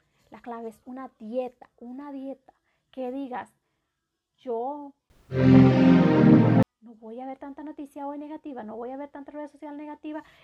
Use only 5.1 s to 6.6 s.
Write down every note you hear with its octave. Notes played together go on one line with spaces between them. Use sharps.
F2 C3 G3 C4
C3 F3 C4 D#4
D#3 G3 A#3 D#4
A#2 F3 A3 C4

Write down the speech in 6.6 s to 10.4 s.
no voy a ver tanta noticia hoy negativa, no voy a ver tanta red social negativa